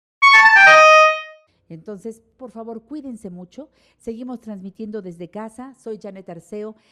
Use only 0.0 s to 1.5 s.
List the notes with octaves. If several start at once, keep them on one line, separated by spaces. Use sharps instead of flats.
C#6
A5
A5
G5
D#5